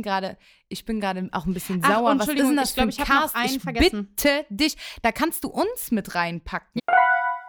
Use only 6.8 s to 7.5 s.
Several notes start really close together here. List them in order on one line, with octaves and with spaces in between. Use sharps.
F5 F#5 B5